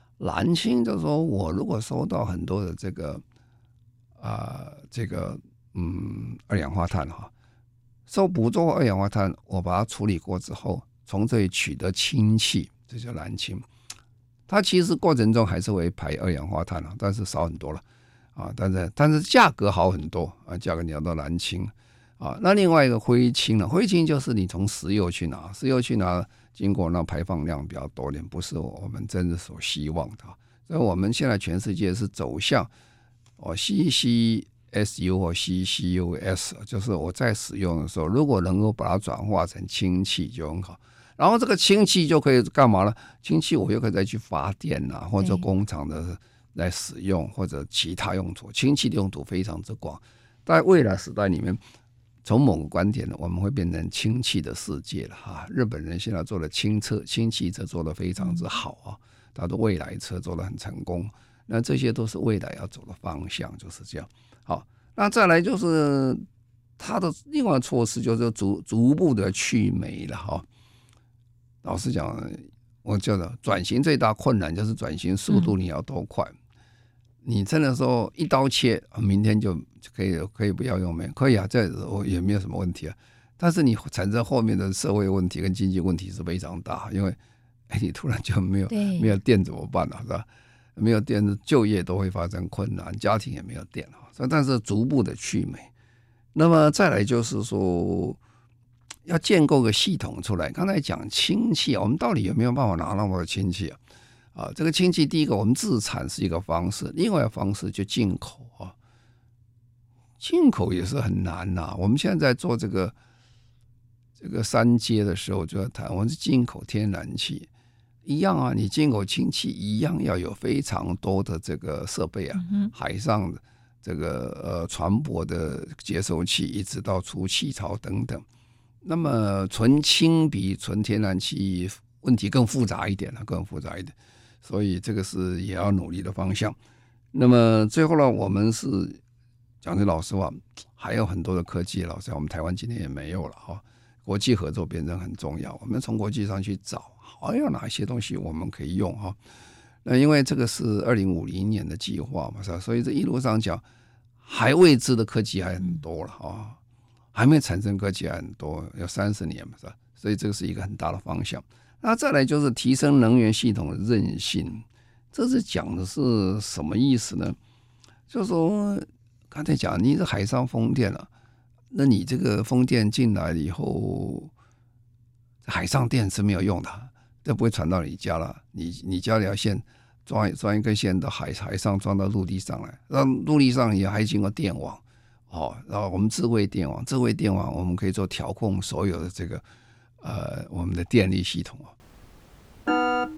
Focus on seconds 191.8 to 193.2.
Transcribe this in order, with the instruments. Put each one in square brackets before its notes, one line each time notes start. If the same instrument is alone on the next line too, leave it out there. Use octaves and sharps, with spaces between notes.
[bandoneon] B3 F6 [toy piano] D#4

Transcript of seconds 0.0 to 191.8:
蓝氢就是说我如果收到很多的这个啊、这个嗯二氧化碳哈。收捕捉二氧化碳，我把它处理过之后，从这里取得氢气，这叫蓝氢。它其实过程中还是会排二氧化碳啊，但是少很多了啊。但是但是价格好很多啊，价格你要到蓝青啊。那另外一个灰青呢？灰青就是你从石油去拿，石油去拿，经过那排放量比较多点，不是我们真的所希望的。所以我们现在全世界是走向 哦 CCSU 或 CCUS，就是我在使用的时候，如果能够把它转化成氢气就很好。然后这个氢气就可以干嘛呢？氢气我又可以再去发电啊，或者工厂的来使用，或者其他用途。氢气的用途非常之广，在未来时代里面，从某个观点呢，我们会变成氢气的世界了哈。日本人现在做的氢车、氢汽车做的非常之好啊，他的未来车做的很成功。那这些都是未来要走的方向，就是这样。好，那再来就是它的另外措施，就是逐逐步的去煤了哈。老实讲，我觉得转型最大困难就是转型速度你要多快。你真的说一刀切，明天就可以可以不要用煤，可以啊，这我也没有什么问题啊。但是你产生后面的社会问题跟经济问题是非常大，因为哎，你突然就没有没有电怎么办呢？是吧？没有电，就业都会发生困难，家庭也没有电啊。但是逐步的去煤，那么再来就是说，要建构个系统出来。刚才讲氢气，我们到底有没有办法拿那么多氢气啊？啊，这个氢气，第一个我们自产是一个方式，另外一个方式就进口啊。进口也是很难呐。我们现在在做这个这个三阶的时候，就要谈，我们是进口天然气。一样啊，你进口氢气一样要有非常多的这个设备啊，嗯海上的这个呃船舶的接收器，一直到出气槽等等。那么纯氢比纯天然气问题更复杂一点了，更复杂一点。所以这个是也要努力的方向。那么最后呢，我们是讲句老实话，还有很多的科技，老实讲，我们台湾今天也没有了哈。国际合作变成很重要，我们从国际上去找。还有哪些东西我们可以用哈？那因为这个是二零五零年的计划嘛，是吧？所以这一路上讲还未知的科技还很多了啊，还没产生科技还很多，要三十年嘛，是吧？所以这个是一个很大的方向。那再来就是提升能源系统的韧性，这是讲的是什么意思呢？就是说刚才讲你是海上风电了，那你这个风电进来以后，海上电是没有用的。这不会传到你家了。你你家里要线装装一根线到海海上，装到陆地上来，让陆地上也还经过电网，哦，然后我们智慧电网，智慧电网我们可以做调控所有的这个呃我们的电力系统啊，